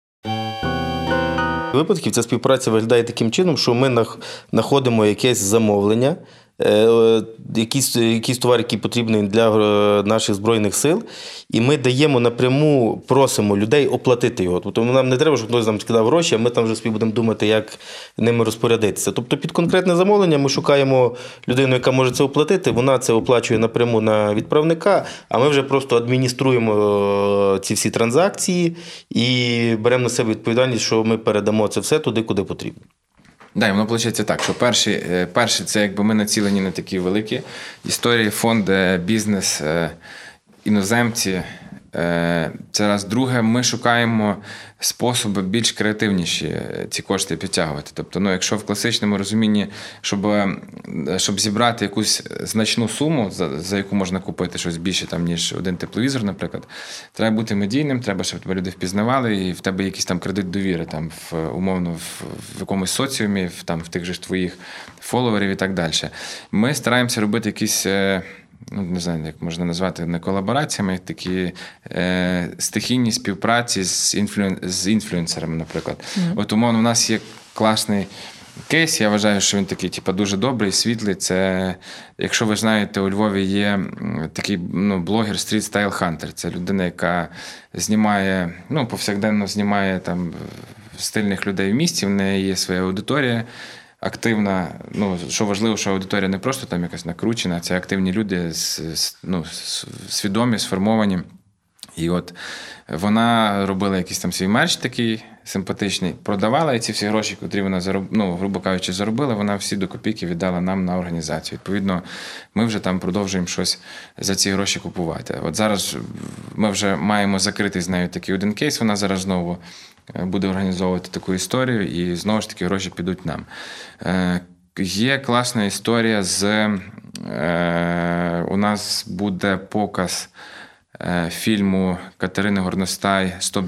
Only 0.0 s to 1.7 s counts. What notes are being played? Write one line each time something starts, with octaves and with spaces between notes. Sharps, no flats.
A2 C#5 G5
E2 C3 B3 C#6 F#6
E3 C5 A#5 F#6
A#5 D#6 F#6